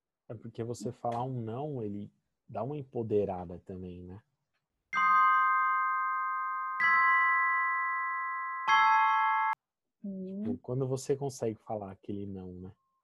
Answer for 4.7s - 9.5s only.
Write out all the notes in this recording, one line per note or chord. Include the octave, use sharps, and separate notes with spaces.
C6 D#6 G6 C7
C6 E6 G#6 B6
A5 C#6 E6 G#6 C7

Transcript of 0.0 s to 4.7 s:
É porque você falar um não, ele dá uma empoderada também, né?